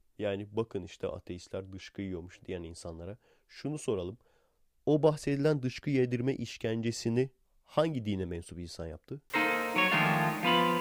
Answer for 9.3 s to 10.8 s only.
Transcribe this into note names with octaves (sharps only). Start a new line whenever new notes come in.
A#3 D#4 A4 A#4 C5
F#3 C#5
D#3 F3 G#3 A3 D4 F4
F3 B3 F4 B5